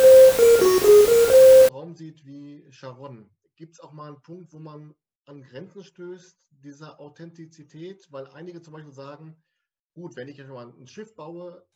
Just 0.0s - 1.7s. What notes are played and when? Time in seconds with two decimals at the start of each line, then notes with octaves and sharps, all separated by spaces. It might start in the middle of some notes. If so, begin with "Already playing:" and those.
Already playing: C5
0.39 A#4
0.61 F#4
0.84 G#4
1.08 A#4
1.30 C5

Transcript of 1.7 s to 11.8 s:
Raum sieht wie Sharon, gibt es auch mal einen Punkt, wo man an Grenzen stößt, dieser Authentizität? Weil einige zum Beispiel sagen, gut, wenn ich jetzt mal ein Schiff baue